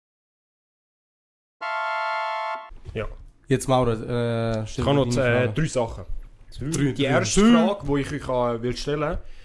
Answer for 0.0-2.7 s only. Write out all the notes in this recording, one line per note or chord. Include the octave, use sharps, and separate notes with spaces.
E5 F5 A5 C6 C#6 F6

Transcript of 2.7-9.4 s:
Ja. Jetzt Mauro, äh, Ich habe noch äh, drei Sachen. Drei, Die drei. erste Drei. Frage, die ich euch äh, will stellen